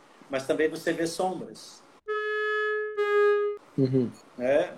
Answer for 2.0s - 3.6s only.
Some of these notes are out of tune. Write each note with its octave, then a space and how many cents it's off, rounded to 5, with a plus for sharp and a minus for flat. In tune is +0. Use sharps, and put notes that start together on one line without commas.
G#4 +45
G#4 -10